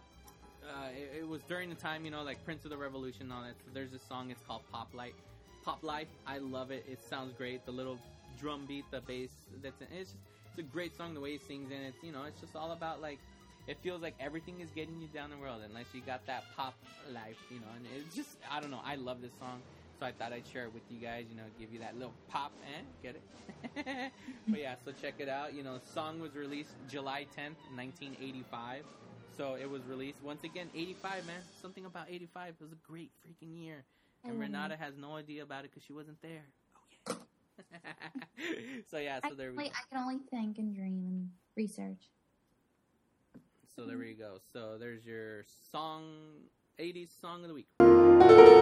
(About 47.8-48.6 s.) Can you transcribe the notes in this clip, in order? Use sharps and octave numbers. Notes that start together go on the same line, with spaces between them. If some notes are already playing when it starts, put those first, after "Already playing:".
Already playing: F2 D#3 A#3 F4
F#4
A4
A#4
A4